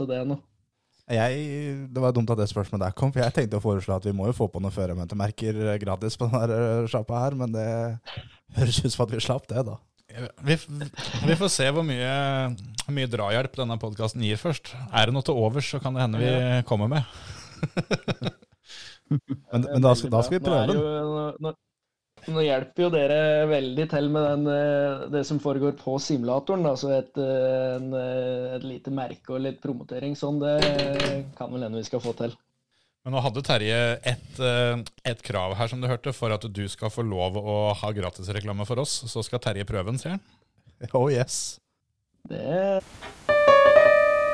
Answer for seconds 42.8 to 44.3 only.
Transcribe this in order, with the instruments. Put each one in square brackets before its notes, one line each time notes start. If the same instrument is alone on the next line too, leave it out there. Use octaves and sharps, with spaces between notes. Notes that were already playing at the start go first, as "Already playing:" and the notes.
[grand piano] D5
C#5
D5
D#5
D5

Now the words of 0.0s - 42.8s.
til det ennå. Det var dumt at det spørsmålet der kom, for jeg tenkte å foreslå at vi må jo få på noen førermøtemerker gratis på denne sjappa her, men det høres ut som at vi slapp det, da. Vi, vi får se hvor mye, hvor mye drahjelp denne podkasten gir først. Er det noe til overs, så kan det hende vi kommer med. Men, men da, skal, da skal vi prøve den. Nå, nå, nå hjelper jo dere veldig til med den, eh, det som foregår på simulatoren. Altså et, eh, en, eh, et lite merke og litt promotering. Sånn, det kan vel hende vi skal få til. Men nå hadde Terje et, eh, et krav her, som du hørte, for at du skal få lov å ha gratisreklame for oss. Så skal Terje prøve den, sier han. Oh yes. Det,